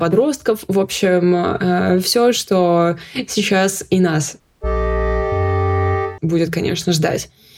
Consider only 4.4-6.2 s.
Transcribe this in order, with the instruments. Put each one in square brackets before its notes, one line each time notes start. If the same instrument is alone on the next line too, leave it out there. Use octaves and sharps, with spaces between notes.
[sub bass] A#1 [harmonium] G4 A4 D#5
[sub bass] F#2